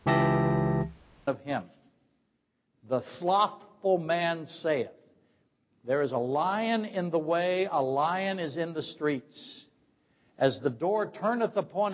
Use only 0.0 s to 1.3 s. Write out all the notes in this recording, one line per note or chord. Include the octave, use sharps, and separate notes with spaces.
C#2 E3 G4 E5 A5 A#6